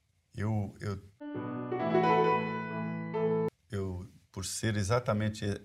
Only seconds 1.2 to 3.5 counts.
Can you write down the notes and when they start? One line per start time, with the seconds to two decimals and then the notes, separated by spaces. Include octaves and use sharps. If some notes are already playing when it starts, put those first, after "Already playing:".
Already playing: D4
1.34 B2 F#3
1.72 F#4
1.79 A2 E3 E4
1.90 E4
1.94 F#4
2.03 B4
2.09 A4
2.24 A2 E3 B4
2.69 A2 E3
3.14 A2 E3 A4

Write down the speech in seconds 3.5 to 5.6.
eu, por ser exatamente